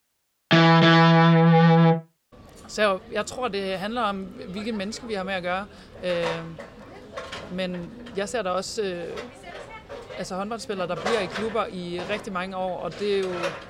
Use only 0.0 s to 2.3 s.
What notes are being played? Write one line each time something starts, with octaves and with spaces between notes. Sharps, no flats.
E3
E3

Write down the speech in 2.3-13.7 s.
så jeg, tror, det handler om, hvilke mennesker vi har med at gøre. Øhm, men jeg ser der også øh, altså håndboldspillere, der bliver i klubber i rigtig mange år, og det er jo,